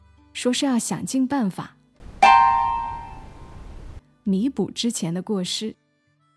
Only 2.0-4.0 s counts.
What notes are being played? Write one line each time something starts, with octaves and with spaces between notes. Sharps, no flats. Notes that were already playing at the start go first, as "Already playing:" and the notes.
G5 A5 A#5 C6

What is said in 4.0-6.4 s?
弥补之前的过失。